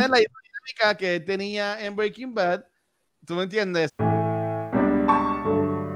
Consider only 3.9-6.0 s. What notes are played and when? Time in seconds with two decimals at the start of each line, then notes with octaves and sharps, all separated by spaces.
3.99 A2 E3 A3
4.73 C#2 B2 G3 B3 D4
5.08 A5 C#6
5.44 G2 D3 F#3 A3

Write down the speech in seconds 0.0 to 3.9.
la que tenía en Breaking Bad, ¿Tú me entiendes?